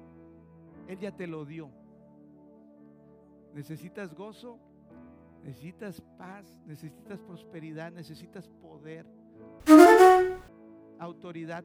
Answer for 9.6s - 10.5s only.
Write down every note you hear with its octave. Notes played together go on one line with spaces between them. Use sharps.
D#4
F4
A4
F#4